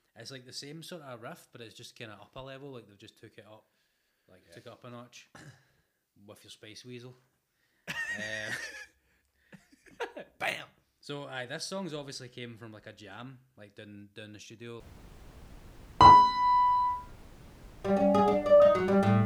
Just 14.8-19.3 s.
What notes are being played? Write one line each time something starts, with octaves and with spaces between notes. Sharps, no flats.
B5
G3
C#4
G#4
D4
D5
D#4
F#3
G3
A2